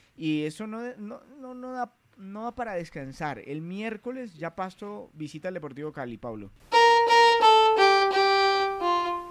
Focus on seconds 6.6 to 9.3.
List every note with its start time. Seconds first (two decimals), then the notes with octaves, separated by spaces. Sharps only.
6.73 A#4
7.08 A#4
7.42 A4
7.78 G4
8.12 G4
8.81 F4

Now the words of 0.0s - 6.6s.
Y eso no, no, no, no da, no para descansar. El miércoles ya Pasto visita el Deportivo Cali, Pablo.